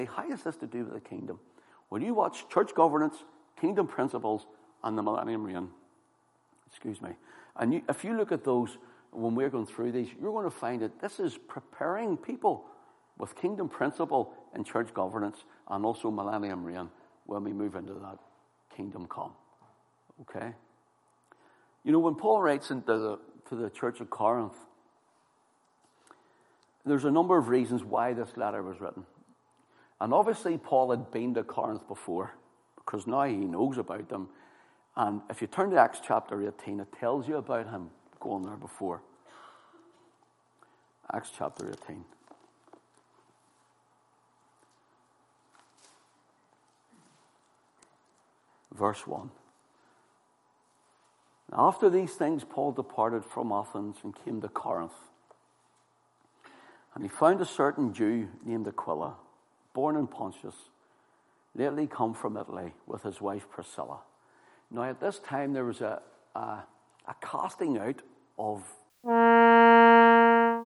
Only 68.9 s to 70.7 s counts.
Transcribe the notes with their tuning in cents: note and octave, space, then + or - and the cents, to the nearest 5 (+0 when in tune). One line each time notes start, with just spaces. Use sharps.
A#3 -10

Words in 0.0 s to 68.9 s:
how is this to do with the kingdom? When you watch church governance, kingdom principles, and the millennium reign, excuse me, and you, if you look at those when we're going through these, you're going to find that this is preparing people with kingdom principle and church governance and also millennium reign when we move into that kingdom come. Okay? You know, when Paul writes the, to the church of Corinth, there's a number of reasons why this letter was written. And obviously, Paul had been to Corinth before, because now he knows about them. And if you turn to Acts chapter 18, it tells you about him going there before. Acts chapter 18. Verse 1. After these things, Paul departed from Athens and came to Corinth. And he found a certain Jew named Aquila, born in Pontus, lately come from Italy with his wife Priscilla. Now, at this time, there was a, a, a casting out of